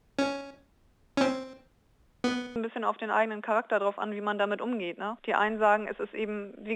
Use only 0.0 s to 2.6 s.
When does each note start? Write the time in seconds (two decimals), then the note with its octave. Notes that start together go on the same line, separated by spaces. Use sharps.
0.19 C#4
1.17 C#4
1.21 C4
2.24 B3